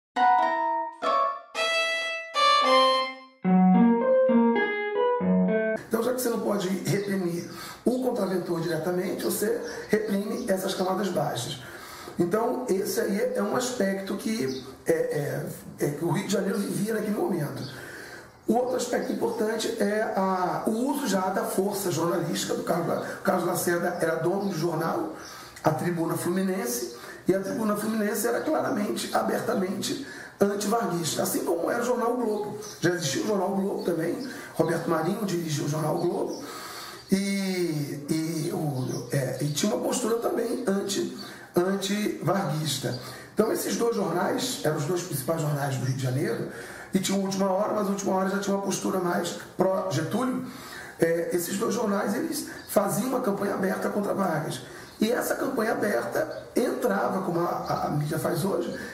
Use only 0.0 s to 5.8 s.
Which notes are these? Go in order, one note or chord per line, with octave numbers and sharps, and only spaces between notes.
F#5 A#5 B5
E4 A#5
C#5 D5 E5 F5
E5
C#5 D5
C4 C6
F#3
A#3
C5
A#3
G#4
B4
F#2
A3